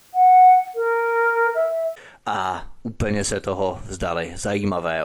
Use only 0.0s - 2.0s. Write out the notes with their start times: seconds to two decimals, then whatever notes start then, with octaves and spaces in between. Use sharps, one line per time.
0.14 F#5
0.75 A#4
1.54 E5